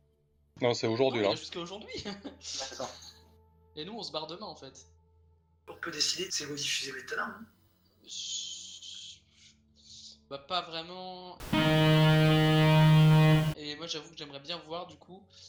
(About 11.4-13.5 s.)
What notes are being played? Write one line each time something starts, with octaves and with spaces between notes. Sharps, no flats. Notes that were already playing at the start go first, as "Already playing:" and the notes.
D#3 D#4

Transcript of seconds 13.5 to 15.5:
Et moi j'avoue que j'aimerais bien voir du coup.